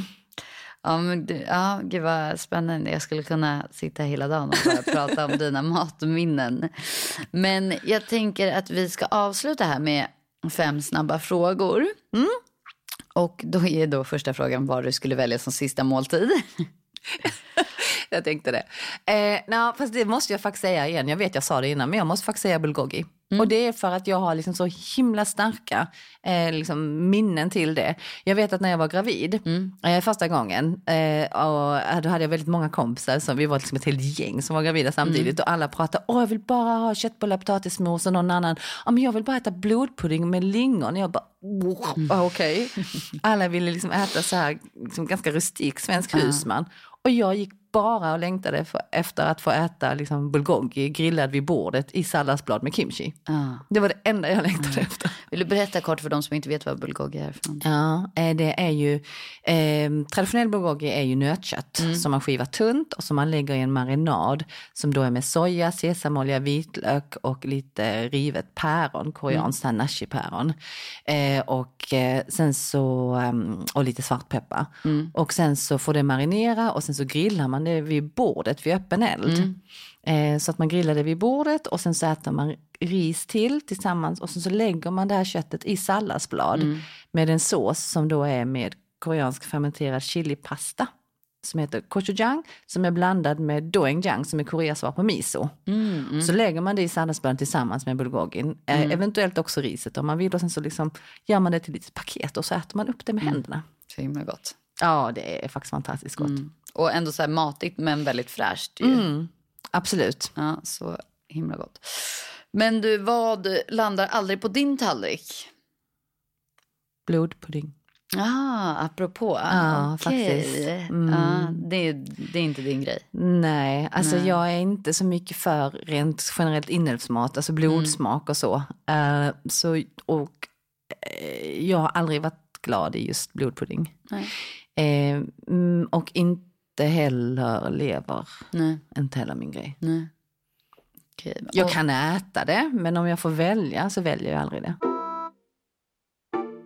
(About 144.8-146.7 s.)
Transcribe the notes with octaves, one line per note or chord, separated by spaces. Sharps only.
G3 C4 E4 F4 A#4
E3 A#3 F4 G4 A4 D5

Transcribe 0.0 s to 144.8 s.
Ja, men du, ja, gud vad spännande. Jag skulle kunna sitta hela dagen och bara prata om dina matminnen. Men jag tänker att vi ska avsluta här med fem snabba frågor. Mm. Och då är då första frågan vad du skulle välja som sista måltid. Jag tänkte det. Eh, no, fast det måste jag faktiskt säga igen. Jag vet jag sa det innan, men jag måste faktiskt säga bulgogi. Och det är för att jag har liksom så himla starka eh, liksom minnen till det. Jag vet att när jag var gravid, eh, första gången, eh, och då hade jag väldigt många kompisar, så vi var liksom ett helt gäng som var gravida samtidigt. Och alla pratade, åh jag vill bara ha köttbullar, potatismos och någon annan, ja men jag vill bara äta blodpudding med lingon. Jag bara, oh, okej. Alla ville liksom äta så här, liksom ganska rustik svensk husman. Och jag gick bara och längtade för, efter att få äta liksom bulgogi grillad vid bordet i salladsblad med kimchi. Ja. Det var det enda jag längtade efter. Vill du berätta kort för de som inte vet vad bulgogi är för? Ja, eh, det är ju, eh, traditionell bulgogi är ju nötkött som man skivar tunt och som man lägger i en marinad som då är med soja, sesamolja, vitlök och lite rivet päron, koreanskt mm. nashi-päron. Eh, och eh, sen så, ehm, och lite svartpeppar. Och sen så får det marinera och sen så grillar man det vid bordet vid öppen eld. Eh, så att man grillar det vid bordet och sen så äter man ris till tillsammans och sen så lägger man det här köttet i salladsblad med en sås som då är med koreansk fermenterad chilipasta som heter gochujang som är blandad med doenjang som är Koreas svar på miso. Så lägger man det i salladsbladen tillsammans med bulgogin, eh, eventuellt också riset om man vill och sen så liksom gör man det till ett litet paket och så äter man upp det med händerna. Så himla gott. Ja, det är faktiskt fantastiskt gott. Och ändå så här matigt men väldigt fräscht ju. Absolut. Ja, så himla gott. Men du, vad landar aldrig på din tallrik? Blodpudding. Ah, apropå. Ja, Okej. faktiskt. Ja, det, det är inte din grej. Nej, alltså jag är inte så mycket för rent generellt inälvsmat, alltså blodsmak och så. Eh, så och eh, jag har aldrig varit glad i just blodpudding. Nej. Mm, och inte heller lever, Nej, inte heller min grej. nej. Okej. Jag kan äta det, men om jag får välja så väljer jag aldrig det.